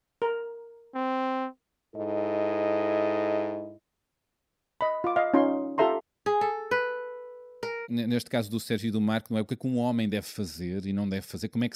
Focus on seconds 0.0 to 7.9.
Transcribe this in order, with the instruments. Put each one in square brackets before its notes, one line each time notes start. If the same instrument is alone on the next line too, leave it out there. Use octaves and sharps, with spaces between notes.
[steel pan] A#4
[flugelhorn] C4
[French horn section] G#2 E4 A4 D#5
[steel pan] D#5 B5
F4 D6
D#5 F5
C#4 D#4 F4 C6
F4 G4 A4 E5 A#5 C6
[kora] G#4
A4
B4
A#4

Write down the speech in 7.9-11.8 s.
Neste caso do Sérgio e do Marco, não é? O que é que um homem deve fazer e não deve fazer, como é que